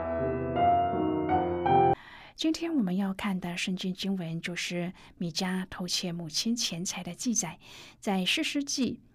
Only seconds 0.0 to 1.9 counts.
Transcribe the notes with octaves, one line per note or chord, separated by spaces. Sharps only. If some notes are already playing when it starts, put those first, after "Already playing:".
Already playing: E2 E5
C3 E3
F#2 F5
D#3 F#3
F2 F#5
C3 F3 G5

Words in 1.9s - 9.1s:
今天我们要看的圣经经文，就是米迦偷窃母亲钱财的记载，在《士师记》。